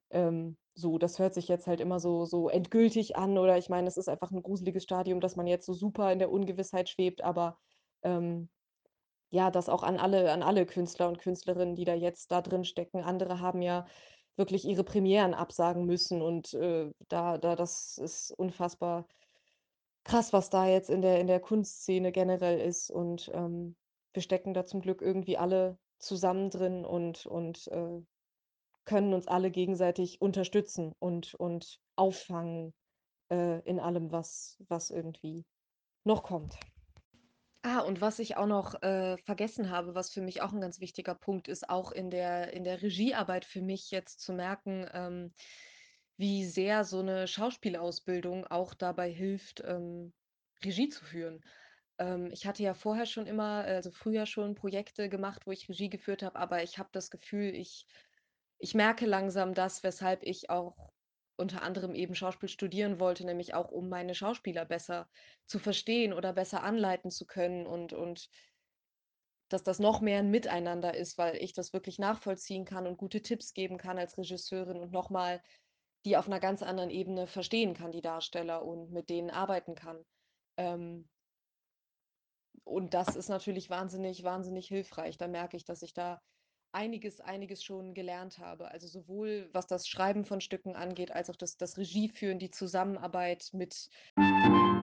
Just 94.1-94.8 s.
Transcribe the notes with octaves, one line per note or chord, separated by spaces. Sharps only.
G2 A5
A5
G2 A#2
C6